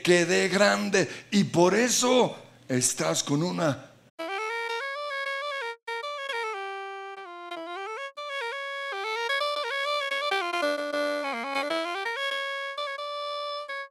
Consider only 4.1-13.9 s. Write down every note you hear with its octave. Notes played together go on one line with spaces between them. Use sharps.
E4
G4
A4
A#4
A#4
C#5
D5
C#5
C#5
D5
C#5
A#4
A#4
D5
C#5
C#5
A#4
A4
G4
G4
F4
F4
E4
F4
G4
A4
C#5
D5
C#5
A#4
C#5
G4
A4
A#4
C#5
D5
D5
A#4
C#5
D5
C#5
C#5
D5
G4
F4
F4
D4
D4
D4
C#4
A#3
C#4
C#4
D4
E4
F4
G4
A#4
C#5
C#5
D5
C#5
D5
C#5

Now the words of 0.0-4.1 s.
quedé grande y por eso estás con una